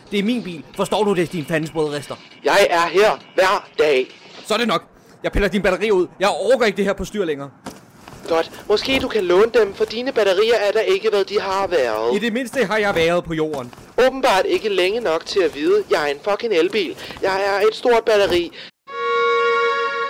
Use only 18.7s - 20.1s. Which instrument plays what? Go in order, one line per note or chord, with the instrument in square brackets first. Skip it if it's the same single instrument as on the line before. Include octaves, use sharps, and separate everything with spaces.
[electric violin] A#4 C#5